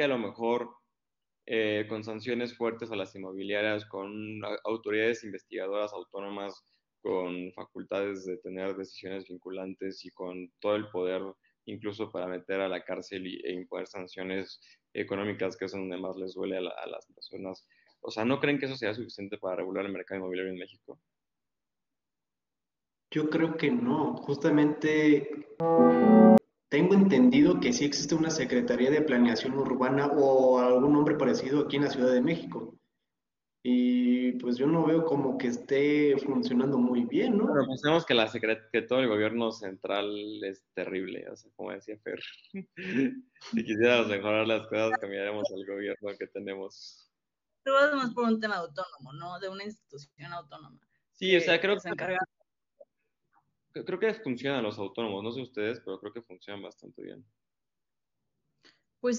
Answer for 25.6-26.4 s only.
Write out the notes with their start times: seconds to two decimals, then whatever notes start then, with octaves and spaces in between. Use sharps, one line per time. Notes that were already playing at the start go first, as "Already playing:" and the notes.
Already playing: E3
25.77 B3 G4
26.02 F#3 A3